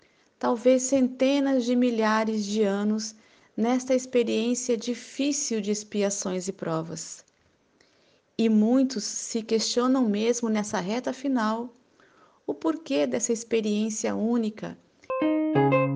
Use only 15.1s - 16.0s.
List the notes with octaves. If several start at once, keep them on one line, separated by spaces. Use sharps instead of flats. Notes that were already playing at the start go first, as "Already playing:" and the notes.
Already playing: C5
D#4
C#3 G#4
C5